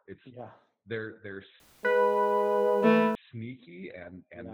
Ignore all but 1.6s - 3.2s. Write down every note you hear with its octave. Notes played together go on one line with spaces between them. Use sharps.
G#3 B4
E3 A3